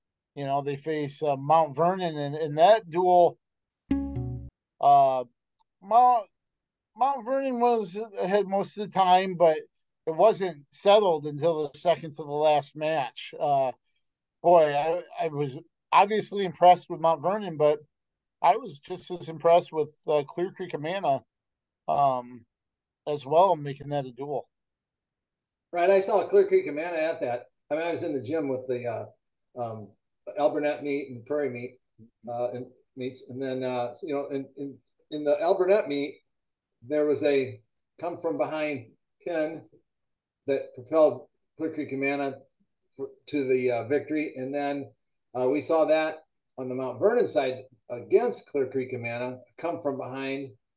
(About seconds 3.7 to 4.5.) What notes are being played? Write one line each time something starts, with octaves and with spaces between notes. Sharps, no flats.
C#2 C#4
B2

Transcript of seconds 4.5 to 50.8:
uh, Mount Mount Vernon was ahead most of the time, but it wasn't settled until the second to the last match. Uh, boy, I, I was obviously impressed with Mount Vernon, but I was just as impressed with uh, Clear Creek Amana um, as well, making that a duel. Right. I saw Clear Creek Amana at that. I mean, I was in the gym with the uh, um, Alburnett meet and Prairie meet uh, and meets, and then uh, you know, in, in in the Alburnett meet, there was a come from behind pin that propelled Clear Creek Amana to the uh, victory, and then uh, we saw that on the Mount Vernon side against Clear Creek Amana, come from behind